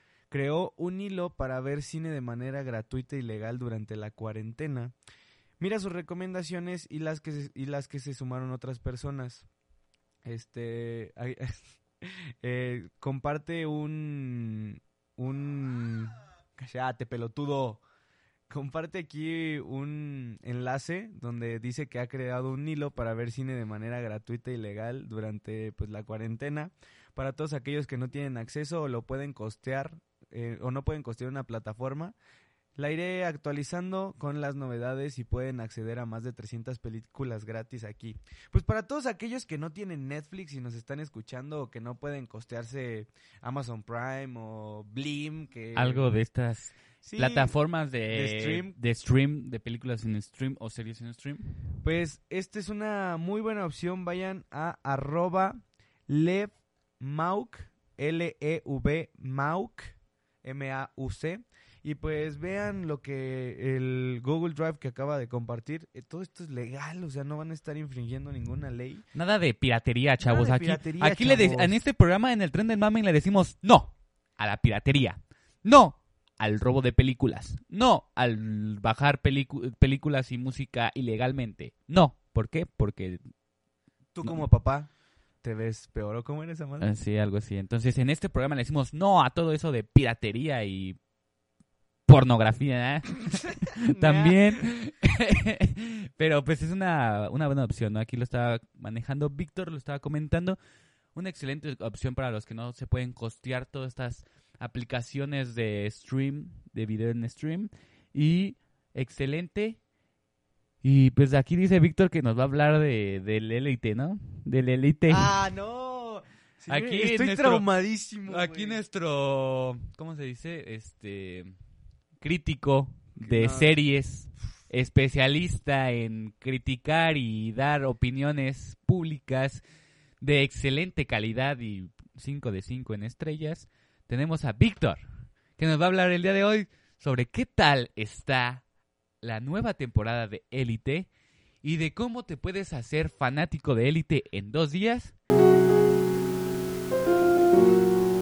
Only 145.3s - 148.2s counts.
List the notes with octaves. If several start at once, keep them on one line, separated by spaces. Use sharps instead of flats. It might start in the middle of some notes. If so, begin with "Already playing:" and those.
Already playing: C3 F#3 G#4
F#4
F#4
G#4
C5
F4
F4
F4
A#2 F#3 F#4